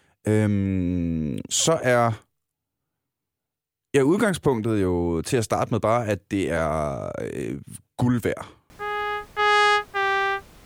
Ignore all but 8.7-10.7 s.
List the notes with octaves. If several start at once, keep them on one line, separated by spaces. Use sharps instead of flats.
G#4
G#4
G4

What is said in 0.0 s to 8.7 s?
øh, så er ja, udgangspunktet jo til at starte med bare, at det er øh, guld værd.